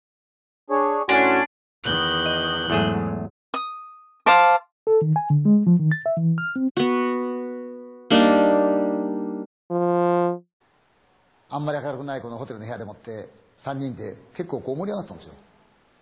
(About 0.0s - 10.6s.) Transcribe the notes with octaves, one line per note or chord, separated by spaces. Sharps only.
D4 G#4 C#5
A2 C#4 D4 F#4 G#5 C6
E2 D#3 F#6 G6
D#5
E2 G#2 F#3 A3 G#4
D#6
C5 F5 A5 D6
A4
D#3
G#5
D3
G#3
F3
D#3
A6
E5
E3
F6
C4
B3 F#4
G3 A#3 D4 D#4
F3